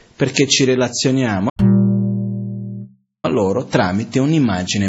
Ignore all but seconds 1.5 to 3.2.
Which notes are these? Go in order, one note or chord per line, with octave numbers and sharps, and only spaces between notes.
A#2 G3